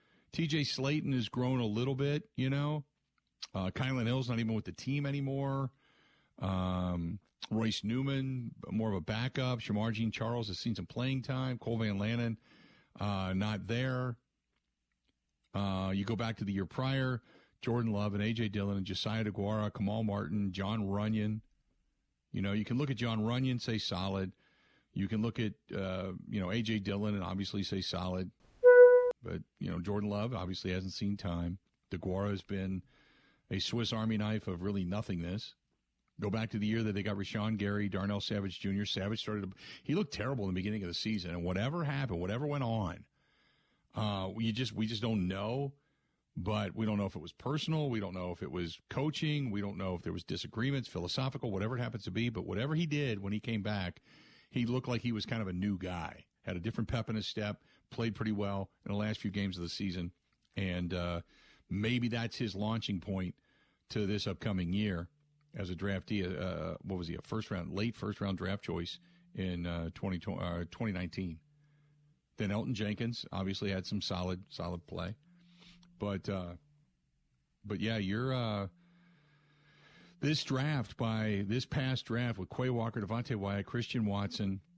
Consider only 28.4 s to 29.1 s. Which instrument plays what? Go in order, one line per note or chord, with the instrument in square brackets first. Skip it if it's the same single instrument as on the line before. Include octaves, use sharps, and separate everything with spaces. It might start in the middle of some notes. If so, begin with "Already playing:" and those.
[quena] B4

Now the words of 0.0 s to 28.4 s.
TJ Slaton has grown a little bit, you know. Uh, Kylin Hill's not even with the team anymore. Um, Royce Newman, more of a backup. Shemar Jean Charles has seen some playing time. Cole Van Lanen, uh, not there. Uh, you go back to the year prior, Jordan Love and A.J. Dillon and Josiah DeGuara, Kamal Martin, Jon Runyan. You know, you can look at Jon Runyan, say solid. You can look at, uh, you know, A.J. Dillon and obviously say solid.